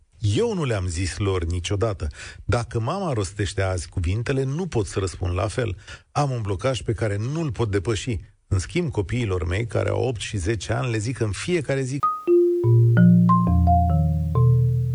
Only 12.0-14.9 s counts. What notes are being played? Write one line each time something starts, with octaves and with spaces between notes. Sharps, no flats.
D#6
F4
A#2
F3
C6
E2
F5
D#3
B2